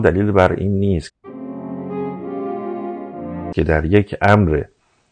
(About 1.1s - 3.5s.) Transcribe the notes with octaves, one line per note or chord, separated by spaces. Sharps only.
F#2 C#3 F#3 A3 C4 G4
G#4
B2 G#3 C#4 F4 G4
F2 D3 F3 A#3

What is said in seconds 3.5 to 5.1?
که در یک امر